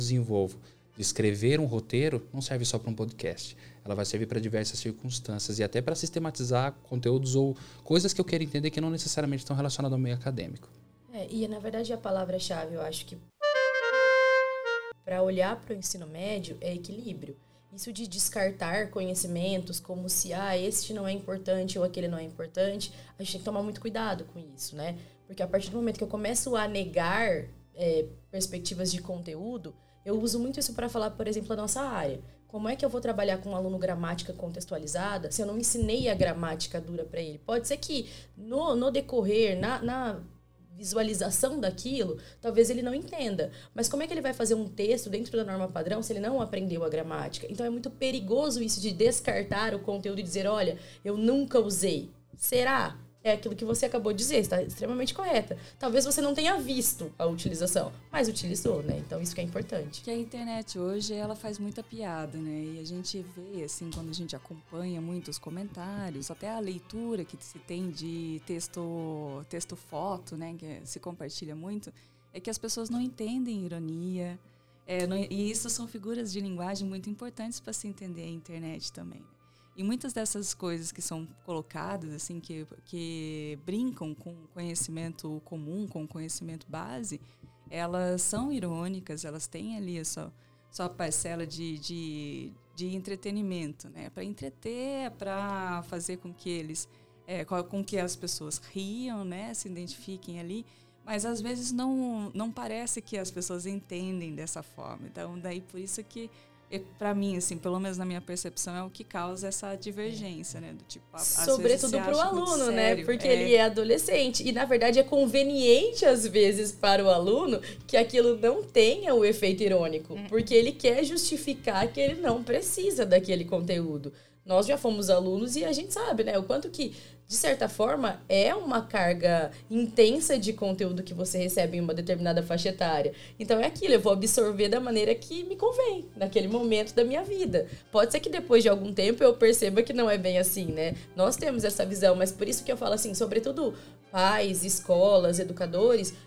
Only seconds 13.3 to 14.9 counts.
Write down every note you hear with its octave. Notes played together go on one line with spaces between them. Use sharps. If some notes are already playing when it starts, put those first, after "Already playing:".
D5
C5
C5
A#4
C5
A#4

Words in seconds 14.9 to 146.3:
para olhar para o ensino médio é equilíbrio. Isso de descartar conhecimentos como se, ah, este não é importante ou aquele não é importante, a gente tem que tomar muito cuidado com isso, né? Porque a partir do momento que eu começo a negar é, perspectivas de conteúdo, eu uso muito isso para falar, por exemplo, a nossa área. Como é que eu vou trabalhar com um aluno gramática contextualizada se eu não ensinei a gramática dura para ele? Pode ser que no, no decorrer, na, na visualização daquilo, talvez ele não entenda. Mas como é que ele vai fazer um texto dentro da norma padrão se ele não aprendeu a gramática? Então é muito perigoso isso de descartar o conteúdo e dizer, olha, eu nunca usei. Será? É aquilo que você acabou de dizer, está extremamente correta. Talvez você não tenha visto a utilização, mas utilizou, né? Então isso que é importante. Que a internet hoje ela faz muita piada, né? E a gente vê assim quando a gente acompanha muitos comentários, até a leitura que se tem de texto, texto foto, né, que se compartilha muito, é que as pessoas não entendem ironia. É, não, e isso são figuras de linguagem muito importantes para se entender a internet também. E muitas dessas coisas que são colocadas, assim, que, que brincam com conhecimento comum, com conhecimento base, elas são irônicas, elas têm ali a sua, sua parcela de, de, de entretenimento, né? Para entreter, para fazer com que eles, é, com que as pessoas riam, né? Se identifiquem ali. Mas às vezes não, não parece que as pessoas entendem dessa forma. Então, daí por isso que para mim, assim, pelo menos na minha percepção, é o que causa essa divergência, né? Do tipo, Sobretudo para o aluno, né? Porque é. ele é adolescente. E, na verdade, é conveniente, às vezes, para o aluno que aquilo não tenha o efeito irônico. Hum. Porque ele quer justificar que ele não precisa daquele conteúdo. Nós já fomos alunos e a gente sabe, né? O quanto que, de certa forma, é uma carga intensa de conteúdo que você recebe em uma determinada faixa etária. Então é aquilo, eu vou absorver da maneira que me convém, naquele momento da minha vida. Pode ser que depois de algum tempo eu perceba que não é bem assim, né? Nós temos essa visão, mas por isso que eu falo assim, sobretudo pais, escolas, educadores,